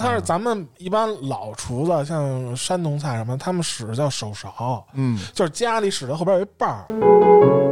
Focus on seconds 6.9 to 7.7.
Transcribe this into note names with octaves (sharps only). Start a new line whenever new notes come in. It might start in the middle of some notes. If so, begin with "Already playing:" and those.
Already playing: A3
F#3 G#4 B4
F#3 G#4 B4
C#3 A4 C#5